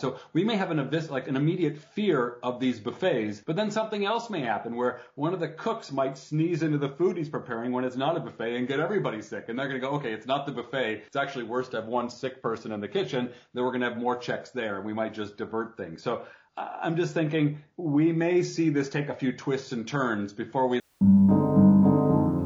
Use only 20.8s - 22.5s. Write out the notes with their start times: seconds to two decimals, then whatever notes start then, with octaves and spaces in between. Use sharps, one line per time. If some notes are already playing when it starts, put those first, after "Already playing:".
21.01 G2
21.29 D3 G#3 C4 D#4
21.56 G2
21.83 D3 G#3 C4 D#4
22.10 F2